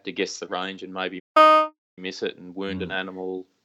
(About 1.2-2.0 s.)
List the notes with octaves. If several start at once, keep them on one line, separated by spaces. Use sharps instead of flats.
D#4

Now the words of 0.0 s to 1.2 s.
to guess the range and maybe